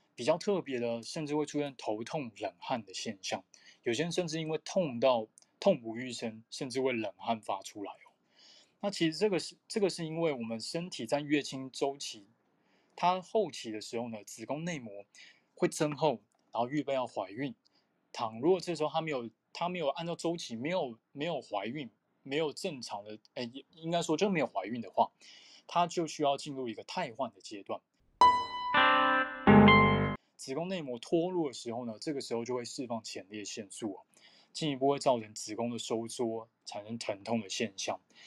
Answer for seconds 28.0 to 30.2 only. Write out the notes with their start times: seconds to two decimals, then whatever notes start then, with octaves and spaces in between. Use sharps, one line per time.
28.21 B5
28.74 C4 D4
29.47 G1 G#3
29.68 C6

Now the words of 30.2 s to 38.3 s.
子宫内膜脱落的时候呢，这个时候就会释放前列腺素哦，进一步会造成子宫的收缩，产生疼痛的现象。